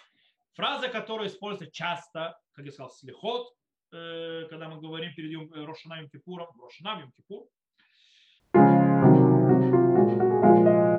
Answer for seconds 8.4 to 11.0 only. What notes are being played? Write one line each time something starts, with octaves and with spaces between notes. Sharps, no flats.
C#3 F3 G#3 F4
C3 D#3 F#3
C3 F#3 F#4
F4
A#2 G#3 F#4
F#4
G#4
A#2 F3 G#3 F5
D#5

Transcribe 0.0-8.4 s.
Фраза, которая используется часто, как я сказал, слихот, э, когда мы говорим перед Рошанавим Кипуром, Рошанавим Кипур.